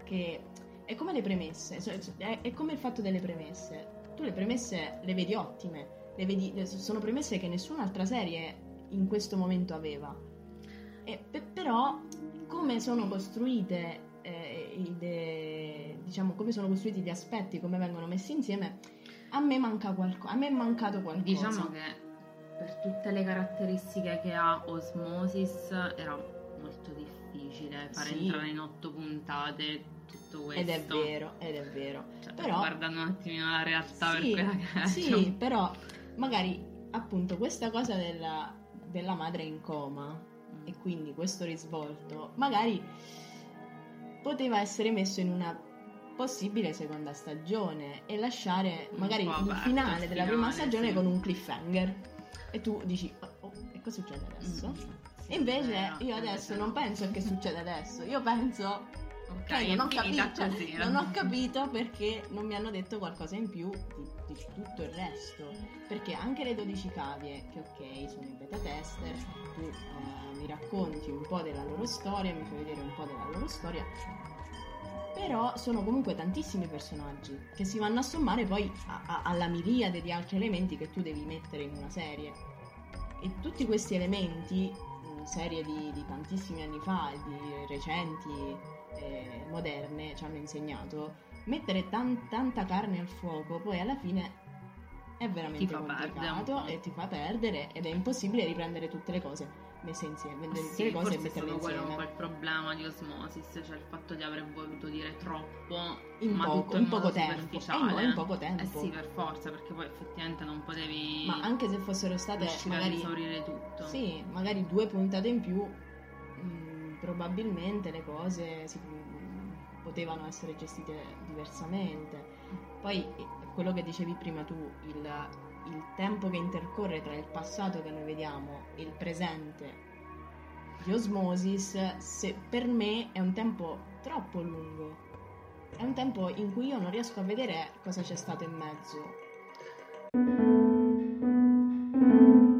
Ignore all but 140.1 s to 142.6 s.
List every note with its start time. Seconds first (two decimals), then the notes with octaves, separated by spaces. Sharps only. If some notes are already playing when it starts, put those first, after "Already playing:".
140.14 B3
140.27 B3
140.38 A3
141.22 B3
141.94 C4
142.01 B3
142.09 A3
142.17 B3